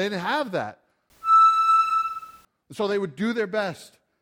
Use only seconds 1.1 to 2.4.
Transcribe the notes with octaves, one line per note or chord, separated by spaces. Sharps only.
E6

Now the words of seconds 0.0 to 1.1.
They didn't have that.